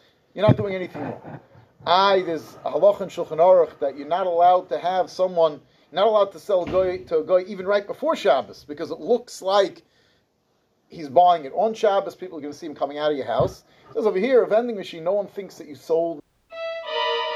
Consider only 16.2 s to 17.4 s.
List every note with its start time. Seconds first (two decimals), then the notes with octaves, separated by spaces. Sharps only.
16.52 E5
16.86 A#4 D5 D#5 B5